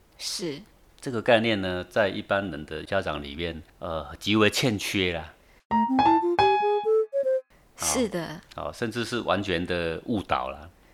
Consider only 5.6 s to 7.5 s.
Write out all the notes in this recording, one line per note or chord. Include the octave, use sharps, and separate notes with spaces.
A3 A#5
C4
G#5
E4 A5
F4
G4 G#5
G#4
A4
C#5
C5